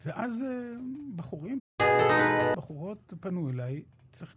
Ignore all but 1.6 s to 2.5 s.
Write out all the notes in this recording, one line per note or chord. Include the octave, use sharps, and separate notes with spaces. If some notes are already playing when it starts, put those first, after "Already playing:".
B2 G#4
A4
G#3 D#4
B4
B2